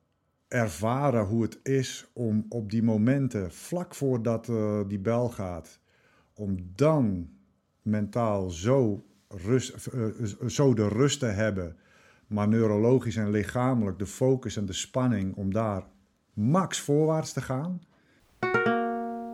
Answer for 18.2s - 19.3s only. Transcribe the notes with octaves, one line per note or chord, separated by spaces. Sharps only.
F#4
A#4
A#3